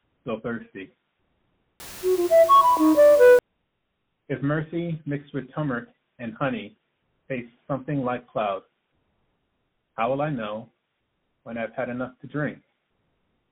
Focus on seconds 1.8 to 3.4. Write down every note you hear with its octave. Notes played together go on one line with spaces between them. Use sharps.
F#4
F4
E5
C#6
B5
D#4
D5
B4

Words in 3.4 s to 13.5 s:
If mercy mixed with turmeric and honey tastes something like cloud, how will I know when I've had enough to drink?